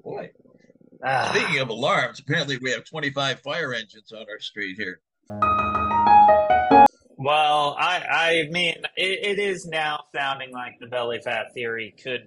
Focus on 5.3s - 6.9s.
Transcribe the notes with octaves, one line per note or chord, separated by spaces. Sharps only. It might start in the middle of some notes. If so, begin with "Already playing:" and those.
Already playing: G#2
D#6
D#6
D#6
A#5
G#5
D#5
F#5
A#3 C#4 G#5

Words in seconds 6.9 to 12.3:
Well, I, I mean, it, it is now sounding like the belly fat theory could